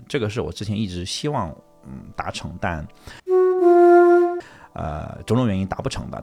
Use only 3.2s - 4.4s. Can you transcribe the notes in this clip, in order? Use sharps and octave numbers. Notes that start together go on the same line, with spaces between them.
F#4
F4